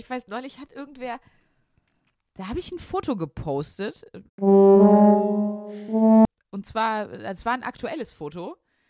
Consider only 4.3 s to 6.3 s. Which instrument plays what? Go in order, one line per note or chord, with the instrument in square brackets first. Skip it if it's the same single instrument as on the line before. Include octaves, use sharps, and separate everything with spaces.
[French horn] G3
G#3
A3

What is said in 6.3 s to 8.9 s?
Und zwar, es war ein aktuelles Foto,